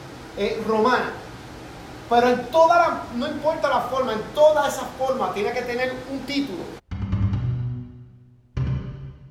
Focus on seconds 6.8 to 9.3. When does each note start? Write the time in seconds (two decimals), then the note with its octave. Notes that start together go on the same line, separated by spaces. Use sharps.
6.91 G2
7.02 G#2
7.12 G#2
7.22 G2
7.33 B2
8.57 C3
8.67 D3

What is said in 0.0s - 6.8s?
eh, romana. Pero en toda la, no importa la forma, en toda esa forma tiene que tener un título.